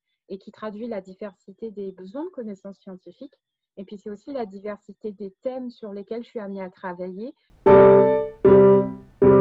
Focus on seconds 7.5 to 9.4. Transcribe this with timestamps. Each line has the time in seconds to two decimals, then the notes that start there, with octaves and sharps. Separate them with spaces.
7.66 C3 G3 A4 D5
8.45 C3 G3
9.22 C3 G3